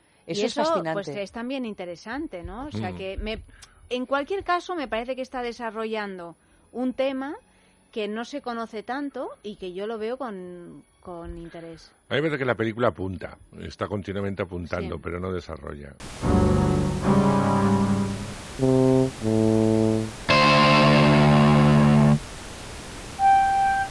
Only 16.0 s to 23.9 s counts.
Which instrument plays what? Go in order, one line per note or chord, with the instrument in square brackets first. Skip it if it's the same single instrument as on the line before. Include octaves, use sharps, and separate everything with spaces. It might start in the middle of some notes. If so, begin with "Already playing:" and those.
[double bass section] G1 D2 F#3
G#2 C#3 G3 G#3
[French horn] C3
A2
[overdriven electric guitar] D2 C5
[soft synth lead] G5